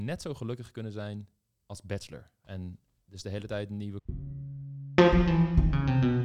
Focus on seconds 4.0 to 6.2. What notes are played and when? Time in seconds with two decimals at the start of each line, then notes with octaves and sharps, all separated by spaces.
4.09 C#3
4.98 F3
5.13 F3
5.27 E3
5.57 D#3
5.73 C#3
5.87 C3
6.02 B2